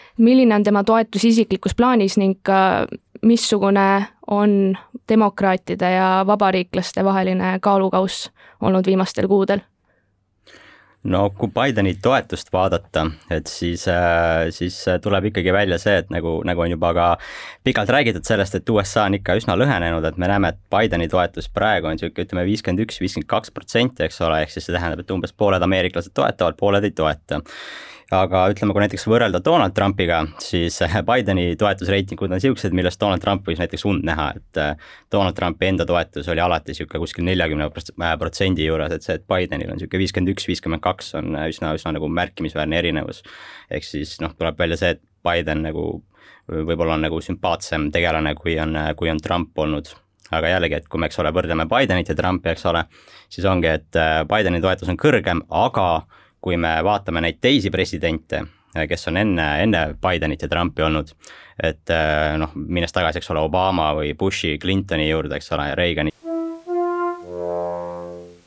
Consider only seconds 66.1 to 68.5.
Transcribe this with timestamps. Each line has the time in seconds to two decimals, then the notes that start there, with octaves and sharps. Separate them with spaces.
66.24 E4
66.68 F4
67.23 F2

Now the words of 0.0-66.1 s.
milline on tema toetus isiklikus plaanis ning missugune on demokraatide ja vabariiklaste vaheline kaalukauss olnud viimastel kuudel? no kui Bideni toetust vaadata, et siis, siis tuleb ikkagi välja see, et nagu, nagu on juba ka pikalt räägitud sellest, et USA on ikka üsna lõhenenud, et me näeme, et Bideni toetus praegu on sihuke, ütleme viiskümmend üks, viiskümmend kaks protsenti, eks ole, ehk siis see tähendab, et umbes pooled ameeriklased toetavad, pooled ei toeta aga ütleme, kui näiteks võrrelda Donald Trumpiga, siis Bideni toetusreitingud on siuksed, millest Donald Trump võis näiteks und näha, et äh, Donald Trumpi enda toetus oli alati sihuke kuskil neljakümne äh, protsendi juures, et see, et Bidenil on sihuke viiskümmend üks, viiskümmend kaks on äh, üsna, üsna nagu märkimisväärne erinevus. ehk siis noh, tuleb välja see, et Biden nagu võib-olla on nagu sümpaatsem tegelane, kui on, kui on Trump olnud aga jällegi, et kui me, eks ole, võrdleme Bidenit ja Trumpi, eks ole, siis ongi, et Bideni toetus on kõrgem, aga kui me vaatame neid teisi presidente, kes on enne, enne Bidenit ja Trumpi olnud, et eh, noh, minnes tagasi, eks ole, Obama või Bushi, Clintoni juurde, eks ole, Reagan